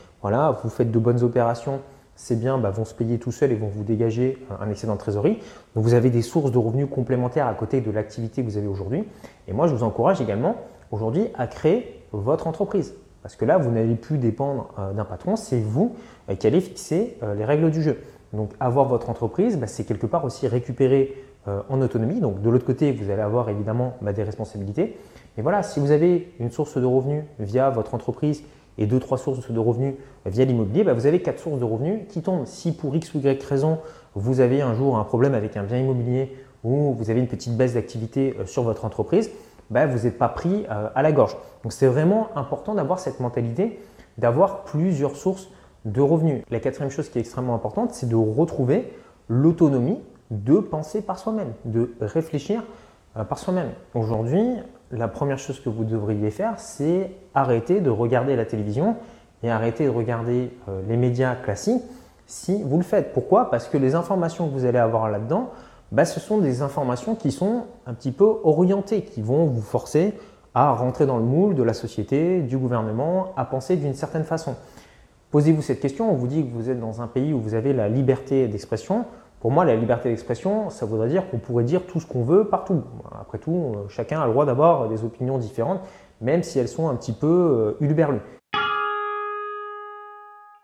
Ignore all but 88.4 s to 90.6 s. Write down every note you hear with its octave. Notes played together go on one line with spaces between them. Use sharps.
G#4 D6 F6